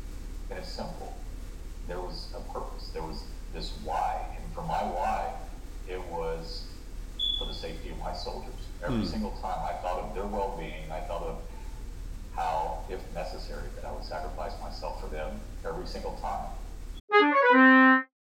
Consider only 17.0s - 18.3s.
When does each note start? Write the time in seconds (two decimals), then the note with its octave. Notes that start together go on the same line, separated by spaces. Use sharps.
17.11 G#4
17.21 D4
17.31 C#5
17.42 B4
17.52 C4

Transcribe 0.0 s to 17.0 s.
And it's simple. There was a purpose. There was this why, and for my why, it was for the safety of my soldiers. Every hmm. single time I thought of their well-being, I thought of how, if necessary, that I would sacrifice myself for them every single time.